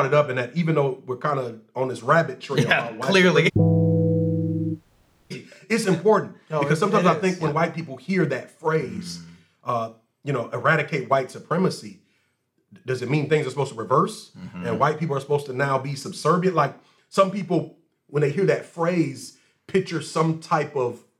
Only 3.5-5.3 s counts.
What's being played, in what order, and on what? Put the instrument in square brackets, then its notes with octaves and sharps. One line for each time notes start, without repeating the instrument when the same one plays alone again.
[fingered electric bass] G#2 E3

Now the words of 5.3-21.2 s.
supremacy, it's important No, because it- sometimes it I think is, when white people hear that phrase, Mm. uh, you know, eradicate white supremacy, does it mean things are supposed to reverse Mm-hmm. and white people are supposed to now be subservient like some people when they hear that phrase picture some type of